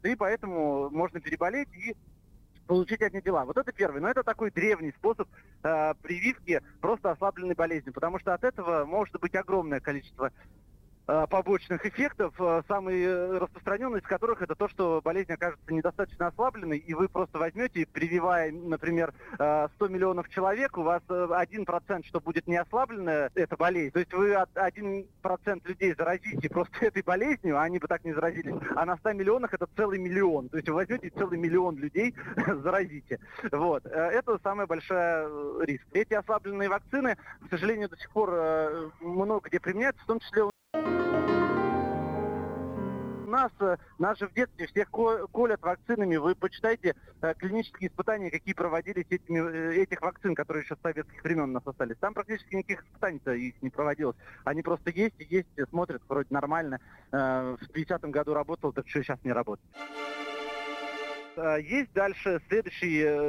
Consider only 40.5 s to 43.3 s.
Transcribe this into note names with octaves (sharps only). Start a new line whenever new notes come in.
D#4
F2 F4
F4
C#3
D#4
G3 F4
F4
A#3
G4
F2
D#3
G#3
F2
C3
G3
A#3